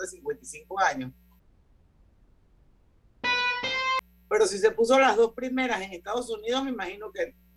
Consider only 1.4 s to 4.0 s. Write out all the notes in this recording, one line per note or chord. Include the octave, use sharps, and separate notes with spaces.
B4
C5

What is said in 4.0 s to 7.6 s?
Pero si se puso las dos primeras en Estados Unidos, me imagino que